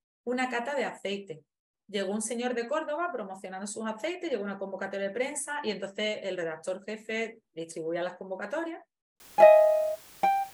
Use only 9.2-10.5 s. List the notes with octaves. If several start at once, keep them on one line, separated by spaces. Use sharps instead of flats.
D#5 E5 G#5
G5